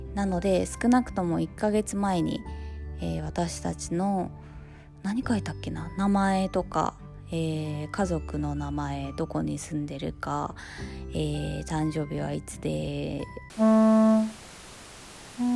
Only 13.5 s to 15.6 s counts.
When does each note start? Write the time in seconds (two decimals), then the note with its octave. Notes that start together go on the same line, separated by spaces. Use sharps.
13.60 A3
15.39 B3